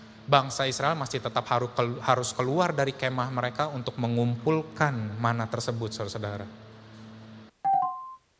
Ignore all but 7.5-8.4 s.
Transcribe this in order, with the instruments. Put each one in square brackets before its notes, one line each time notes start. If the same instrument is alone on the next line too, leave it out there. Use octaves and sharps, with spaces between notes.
[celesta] G5
F#5
C6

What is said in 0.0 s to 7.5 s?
bangsa Israel masih tetap harus keluar dari kemah mereka untuk mengumpulkan mana tersebut, saudara-saudara.